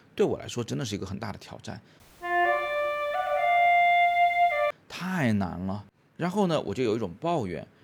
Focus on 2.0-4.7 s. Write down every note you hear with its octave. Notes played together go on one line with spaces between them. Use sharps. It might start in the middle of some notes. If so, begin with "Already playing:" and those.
F4
D5
F#5
D5
F5
D5